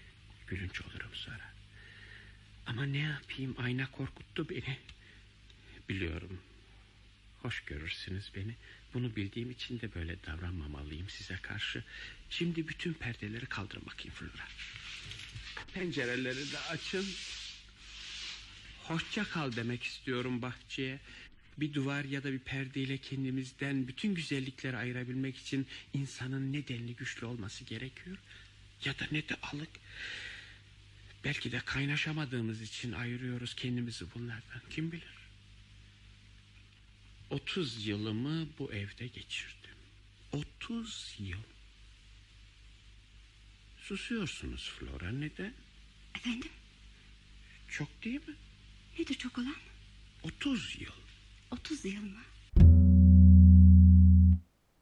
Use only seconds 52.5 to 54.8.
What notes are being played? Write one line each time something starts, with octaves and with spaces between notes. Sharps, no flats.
E2 F#3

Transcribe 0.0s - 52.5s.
Gülünç olurum sonra. Ama ne yapayım ayna korkuttu beni. Biliyorum. Hoş görürsünüz beni. Bunu bildiğim için de böyle davranmamalıyım size karşı. Şimdi bütün perdeleri kaldırın bakayım Flora. Pencereleri de açın. Hoşça kal demek istiyorum bahçeye. Bir duvar ya da bir perdeyle kendimizden bütün güzellikleri ayırabilmek için insanın ne denli güçlü olması gerekiyor ya da ne de alık. Belki de kaynaşamadığımız için ayırıyoruz kendimizi bunlardan. Kim bilir? 30 yılımı bu evde geçirdim. 30 yıl. Susuyorsunuz Flora neden? Efendim? Çok değil mi? Nedir çok olan? 30 yıl. 30 yıl mı?